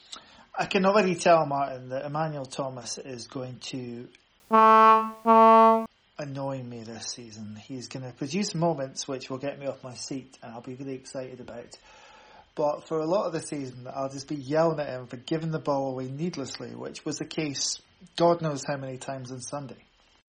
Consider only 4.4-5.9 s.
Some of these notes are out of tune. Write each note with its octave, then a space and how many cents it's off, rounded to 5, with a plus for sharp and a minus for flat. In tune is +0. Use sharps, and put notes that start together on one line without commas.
A3 +5
A3 +35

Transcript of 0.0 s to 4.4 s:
I can already tell, Martin, that Emmanuel Thomas is going to